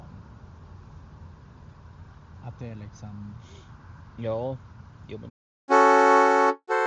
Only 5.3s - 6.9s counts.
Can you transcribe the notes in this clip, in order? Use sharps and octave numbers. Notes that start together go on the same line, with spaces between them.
C#4 F#4 A4
F#4 A4 C5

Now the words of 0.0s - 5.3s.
om. Att det är liksom... Ja. Jo men